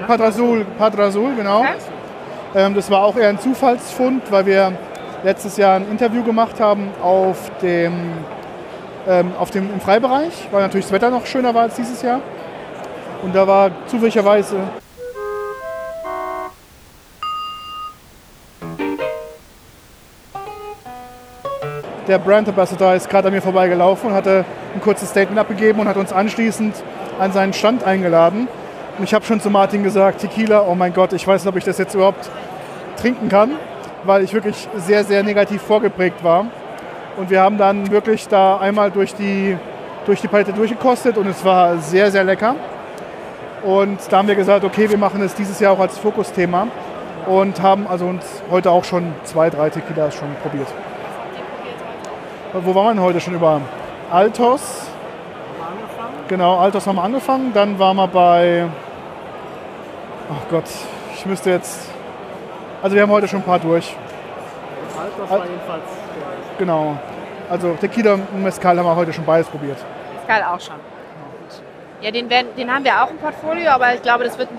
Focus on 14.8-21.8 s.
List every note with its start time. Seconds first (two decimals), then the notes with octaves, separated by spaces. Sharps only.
14.98 B4
15.14 G#4 C5
15.61 E5
16.04 D#4 F#4 C6
17.23 D#6
18.62 E2
18.79 D4 G4 A#4
18.99 A#4 C5 D#5 C6
20.35 G4
20.46 G#4
20.86 B3
21.45 C#5
21.62 D3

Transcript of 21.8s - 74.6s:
der Brand Ambassador ist gerade an mir vorbeigelaufen und hatte ein kurzes Statement abgegeben und hat uns anschließend an seinen Stand eingeladen. Und ich habe schon zu Martin gesagt, Tequila, oh mein Gott, ich weiß nicht, ob ich das jetzt überhaupt trinken kann, weil ich wirklich sehr, sehr negativ vorgeprägt war. Und wir haben dann wirklich da einmal durch die, durch die Palette durchgekostet und es war sehr, sehr lecker. Und da haben wir gesagt, okay, wir machen es dieses Jahr auch als Fokusthema und haben also uns heute auch schon zwei, drei Tequilas schon probiert. Wo waren wir denn heute schon über? Altos. Genau, Altos haben wir angefangen. Dann waren wir bei. Ach Gott, ich müsste jetzt. Also wir haben heute schon ein paar durch. Das war jedenfalls. Genau. Also Tequila und Mezcal haben wir heute schon beides probiert. Pascal auch schon. Ja, den, werden, den haben wir auch im Portfolio, aber ich glaube, das wird ein